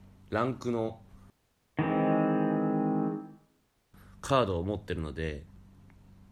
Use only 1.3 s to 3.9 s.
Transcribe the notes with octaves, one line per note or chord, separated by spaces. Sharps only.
D#3 E3 G#3 C4